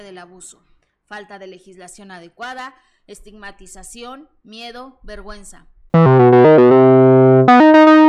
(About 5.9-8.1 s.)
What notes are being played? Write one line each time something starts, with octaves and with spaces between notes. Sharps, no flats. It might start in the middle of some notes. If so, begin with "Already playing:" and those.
E3
C3
B2
B2
D#3
B2
C3
B3
D#4
D#4
D#4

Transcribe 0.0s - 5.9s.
del abuso. Falta de legislación adecuada, estigmatización, miedo, vergüenza.